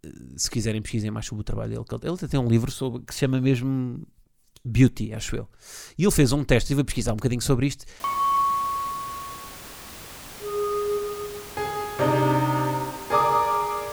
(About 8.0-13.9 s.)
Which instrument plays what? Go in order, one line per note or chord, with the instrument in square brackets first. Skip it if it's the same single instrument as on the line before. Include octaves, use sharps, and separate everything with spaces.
[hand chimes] C#6
[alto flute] G#4
[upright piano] G#4
C3 D4 D#4
G#4 A#4 D5 A#5 D6 D#6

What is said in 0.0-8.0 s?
se quiserem, pesquisem mais sobre o trabalho dele. Ele, tem um livro sobre, que se chama mesmo Beauty, acho eu. E ele fez um teste, estive a pesquisar um bocadinho sobre isto,